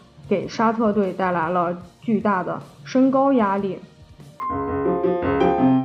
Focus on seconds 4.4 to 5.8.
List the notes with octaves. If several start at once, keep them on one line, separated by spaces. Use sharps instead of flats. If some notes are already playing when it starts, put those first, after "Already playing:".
Already playing: C6
C#2
C#2
F3
F3
C#2
F3 G5
C3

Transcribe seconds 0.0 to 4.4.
给沙特队带来了巨大的身高压力。